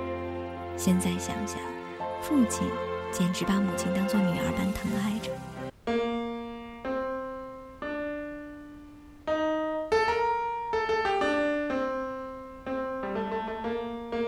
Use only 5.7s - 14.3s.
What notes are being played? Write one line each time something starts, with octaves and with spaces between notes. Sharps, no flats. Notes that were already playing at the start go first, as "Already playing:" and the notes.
A#3
C4
D4
D#4
A4
A#4
A4
A4
G4
D4
C4
C4
G3
A3
A3
A3
A#3
A#3